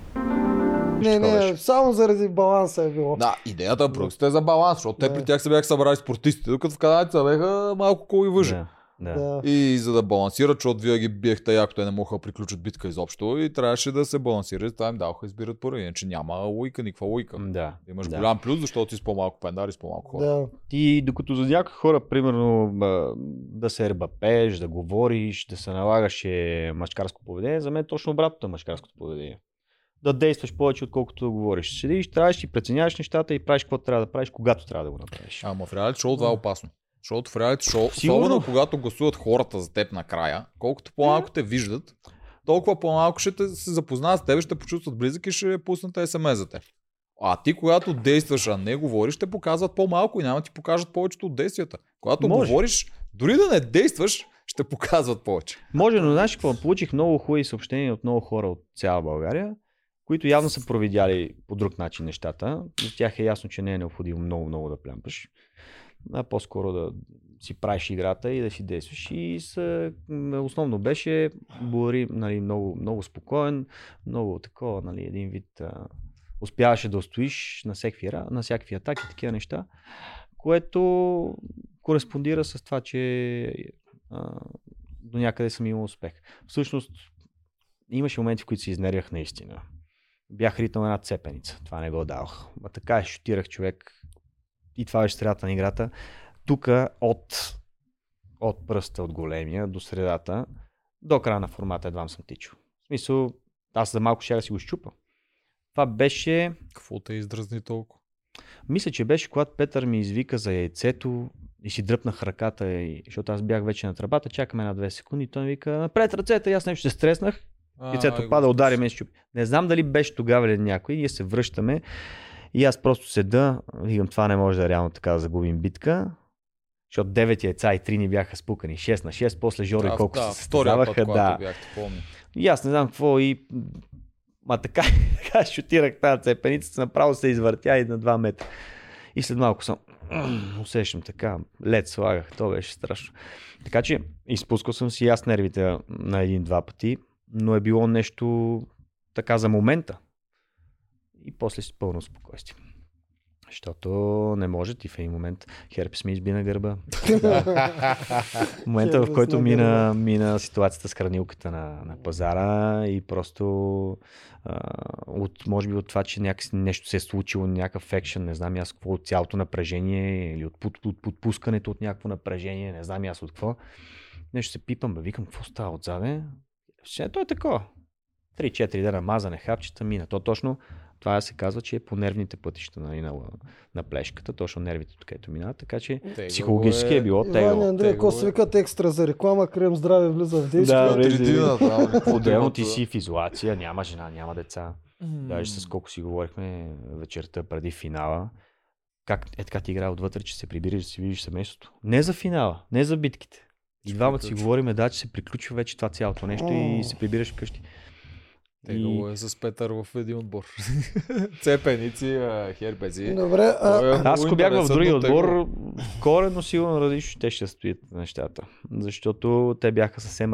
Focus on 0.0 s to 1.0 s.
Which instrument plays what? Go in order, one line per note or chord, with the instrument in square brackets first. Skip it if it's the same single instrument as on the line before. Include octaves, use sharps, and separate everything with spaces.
[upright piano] A#3 [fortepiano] C4
[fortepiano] D4
[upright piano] G3
[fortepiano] C4
[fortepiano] D4 [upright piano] F4
[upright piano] E3 [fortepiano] D4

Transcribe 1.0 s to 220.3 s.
не, не, беше. само заради баланса е било. Да, идеята на продукцията е за баланс, защото те Да. при тях се бяха събрали спортистите, докато в канадеца бяха малко коли въжи. Да, да. Да. И за да балансират, защото вие ги биехте яко, те не могаха да приключат битка изобщо и трябваше да се балансират, това им даваха избират първи, иначе няма лойка, никаква лойка. Да, Имаш да. голям плюс, защото си с по-малко пендари, с по-малко хора. Да. Ти, докато за някои хора, примерно, да се ребапеш, да говориш, да се налагаш е мъжкарско поведение, за мен точно обратното е мъжкарското поведение. Да действаш повече, отколкото да говориш. Седиш, трябваш и преценяваш нещата и правиш какво трябва да правиш, когато трябва да го направиш. Ама в реалити шоу това е опасно. Защото в реалити шоу, особено когато гласуват хората за теб накрая, колкото по-малко те виждат, толкова по-малко ще те се запознаят с теб, ще почувстват близък и ще пуснат СМС за теб. А ти, когато действаш, а не говориш, те показват по-малко и няма да ти покажат повечето от действията. Когато Може. говориш, дори да не действаш, ще показват повече. Може, но знаеш какво? Получих много хубави съобщения от много хора от цяла България, които явно са провидяли по друг начин нещата. За тях е ясно, че не е необходимо много-много да плямпаш, а по-скоро да си правиш играта и да си действаш. И м, основно беше Буари нали, много, много спокоен, много такова, нали, един вид а, успяваше да устоиш на всякакви, на всякакви атаки, такива неща, което кореспондира с това, че а, до някъде съм имал успех. Всъщност, имаше моменти, в които се изнервях наистина. Бях ритнал една цепеница. Това не го дадох. А така е, шутирах човек. И това беше средата на играта. тук от, от пръста, от големия до средата, до края на формата едва съм тичал. В смисъл, аз за малко ще да си го щупа. Това беше, Какво те издразни толкова? мисля, че беше когато Петър ми извика за яйцето и си дръпнах ръката, и, защото аз бях вече на тръбата, чакаме една-две секунди, той ми вика, напред ръцете, и аз нещо се стреснах, Яйцето пада, удари ме щупи. Не знам дали беше тогава или някой. Ние се връщаме и аз просто седа. Викам, това не може да е реално така да загубим битка. Защото 9 яйца и 3 ни бяха спукани. 6 на 6, после Жоро и колко да, се път, състезаваха. Да. бяхте. И аз не знам какво и... Ма така, така шутирах тази цепеница, направо се извъртя и на 2 метра. И след малко съм усещам така, лед слагах, то беше страшно. Така че изпускал съм си аз нервите на един-два пъти, но е било нещо така за момента. И после си пълно спокойствие. Защото не може ти в един момент херпес ми изби на гърба. В момента, в Херпес който на мина, мина ситуацията с хранилката на, на пазара и просто а, от, може би от това, че някакси нещо се е случило, някакъв екшен, не знам аз какво, от цялото напрежение или от, под, от подпускането от някакво напрежение, не знам аз от какво. Нещо се пипам, бе, викам, какво става отзаде? Ще, то е такова. 3-4 дена мазане, хапчета, мина. То точно това се казва, че е по нервните пътища нали, на, на плешката, точно нервите, където минават, така че Тегаво психологически е било Иван тегаво. Андрей, ако се е. викат екстра за реклама, крем здраве влиза в действие. Да, Три влезе. дина, да, Отделно ти си в изолация, няма жена, няма деца. Даже с колко си говорихме вечерта преди финала. Как е така ти играе отвътре, че се прибираш да си видиш семейството. Не за финала, не за битките. И двамата си говориме, да, че се приключва вече това цялото нещо и се прибираш вкъщи. Тегаво е с Петър в един отбор. Цепеници, а, херпези. Добре, а, е Аз ако бях в тегаво. отбор, корено сигурно различно те ще стоят нещата. Защото те бяха съвсем